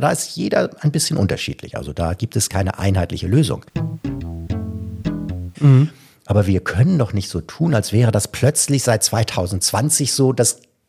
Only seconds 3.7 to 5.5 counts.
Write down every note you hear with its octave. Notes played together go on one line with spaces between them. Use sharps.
A2 D#3 E3
G1 C#2 C3 C#4
E2
F2 G#2 A3
F1 E3 G#3 D4
F2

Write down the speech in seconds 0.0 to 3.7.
Da ist jeder ein bisschen unterschiedlich. Also da gibt es keine einheitliche Lösung.